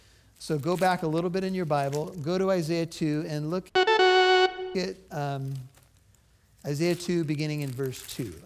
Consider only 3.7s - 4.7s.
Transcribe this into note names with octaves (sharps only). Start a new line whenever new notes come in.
F#4
A4
F#4